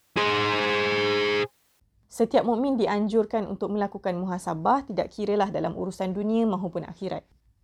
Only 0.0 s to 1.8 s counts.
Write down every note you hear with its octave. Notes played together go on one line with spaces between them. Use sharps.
G#4 C5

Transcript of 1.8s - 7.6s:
Setiap mukmin dianjurkan untuk melakukan muhasabah tidak kiralah dalam urusan dunia maupun akhirat.